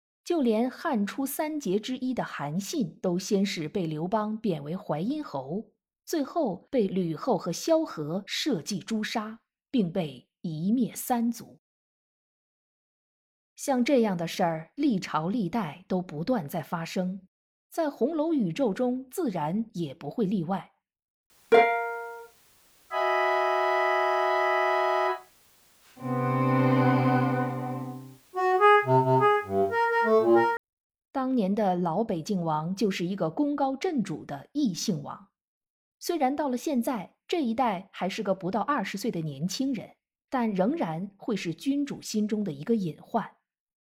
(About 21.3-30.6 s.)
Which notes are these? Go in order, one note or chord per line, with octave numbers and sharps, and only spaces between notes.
A#4 F5
F#4 D#5 E5 G#5 B5
C3 B3 C4 D4
F#4
G#4
C3
C3
G#4
G2
A#4
A#4
A3
A#2
A#4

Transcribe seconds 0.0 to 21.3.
就连汉初三杰之一的韩信，都先是被刘邦贬为淮阴侯，最后被吕后和萧何设计诛杀，并被夷灭三族。像这样的事儿，历朝历代都不断在发生，在红楼宇宙中，自然也不会例外。